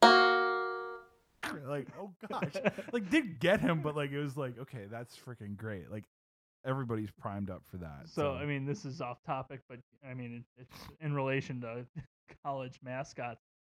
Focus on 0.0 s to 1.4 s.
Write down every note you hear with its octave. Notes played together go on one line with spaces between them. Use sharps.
A#3 F#4